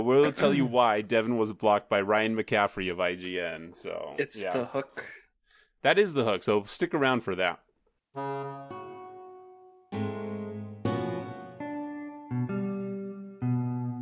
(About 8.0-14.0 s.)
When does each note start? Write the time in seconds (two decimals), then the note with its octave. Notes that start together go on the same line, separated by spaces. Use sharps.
8.16 C#3
8.70 F#4
9.92 G#2 G#3 A3 C4
10.85 B2 F3 B3 C#4 F#4
11.60 D4
12.31 B2
12.49 G3
13.42 B2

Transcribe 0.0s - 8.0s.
We'll tell you why Devin was blocked by Ryan McCaffrey of IGN. So It's yeah. the hook. that is the hook. So stick around for that.